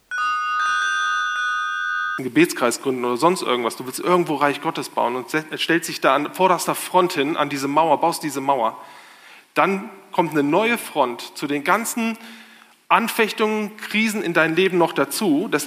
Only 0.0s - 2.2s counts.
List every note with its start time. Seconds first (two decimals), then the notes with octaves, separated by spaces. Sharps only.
0.11 F#6
0.18 D#6
0.60 G6
0.66 F#6
0.82 G6
1.36 F#6